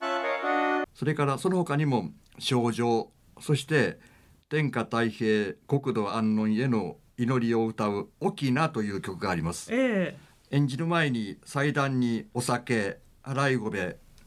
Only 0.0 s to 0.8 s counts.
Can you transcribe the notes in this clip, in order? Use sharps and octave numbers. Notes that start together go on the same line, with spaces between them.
C#4 F4 E5 A5 C#6 F#6
A#4 C#5 D#5 F5
D4 F#4 D#5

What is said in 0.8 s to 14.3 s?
それからその他にも症状、そして天下太平国土安穏への祈りを歌う「沖縄」という曲があります。ええ、演じる前に祭壇にお酒洗い米